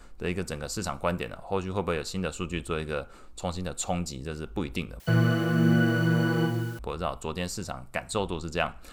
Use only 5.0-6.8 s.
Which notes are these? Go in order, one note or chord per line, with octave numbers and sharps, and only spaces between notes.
A#2 E3 F#6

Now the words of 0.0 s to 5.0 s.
的一个整个市场观点呢，后续会不会有新的数据做一个重新的冲击，这是不一定的。